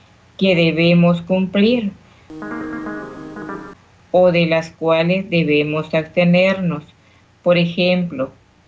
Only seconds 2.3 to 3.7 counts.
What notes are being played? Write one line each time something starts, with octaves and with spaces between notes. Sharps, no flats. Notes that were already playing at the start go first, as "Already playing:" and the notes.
Already playing: D#3
G#3
A#3
C4
A#3
G#3
C3
D#3
D#3 G#3
C#3 G3